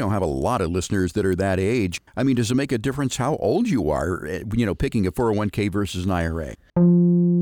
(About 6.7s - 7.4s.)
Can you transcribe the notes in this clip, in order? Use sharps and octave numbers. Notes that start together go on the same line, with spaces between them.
F3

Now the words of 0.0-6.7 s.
don't have a lot of listeners that are that age. I mean, does it make a difference how old you are, eh, you know, picking a 401k versus an IRA?